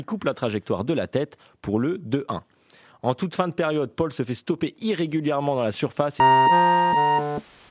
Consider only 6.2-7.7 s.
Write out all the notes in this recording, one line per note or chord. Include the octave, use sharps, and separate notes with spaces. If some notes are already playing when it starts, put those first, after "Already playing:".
Already playing: C3 A#5
F3
D3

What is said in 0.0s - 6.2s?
coupe la trajectoire de la tête pour le 2-1. En toute fin de période, Paul se fait stopper irrégulièrement dans la surface